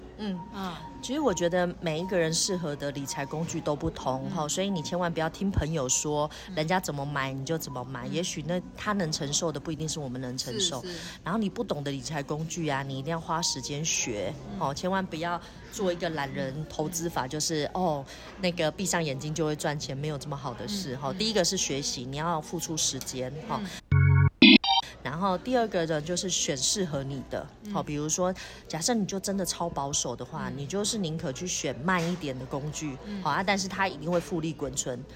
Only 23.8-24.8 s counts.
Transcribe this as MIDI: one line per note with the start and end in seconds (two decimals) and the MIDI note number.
23.92 24.28 42
23.92 24.28 49
24.42 24.56 56
24.42 24.56 57
24.42 24.56 59
24.42 24.56 60
24.42 24.56 62
24.42 24.56 64
24.64 24.80 79
24.64 24.80 82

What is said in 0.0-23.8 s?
嗯，啊？其实我觉得每一个人适合的理财工具都不同哈、所以你千万不要听朋友说人家怎么买你就怎么买，也许那他能承受的不一定是我们能承受。然后你不懂的理财工具啊，你一定要花时间学哦，千万不要做一个懒人投资法，就是哦那个闭上眼睛就会赚钱，没有这么好的事哈、第一个是学习，你要付出时间哈、